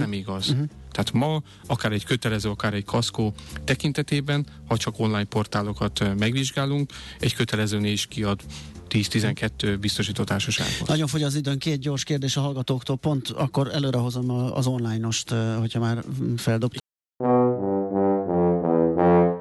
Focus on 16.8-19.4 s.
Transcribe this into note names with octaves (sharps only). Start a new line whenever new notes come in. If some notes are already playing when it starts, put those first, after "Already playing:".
B2
G2
G2
F2
E2
F2